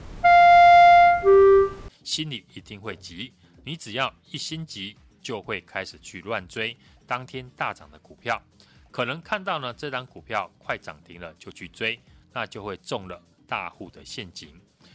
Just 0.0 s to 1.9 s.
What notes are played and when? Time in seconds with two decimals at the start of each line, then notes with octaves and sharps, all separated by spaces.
0.24 F5
1.25 G4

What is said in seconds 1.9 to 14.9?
心里一定会急。你只要一心急，就会开始去乱追当天大涨的股票。可能看到呢，这张股票快涨停了就去追，那就会中了大户的陷阱。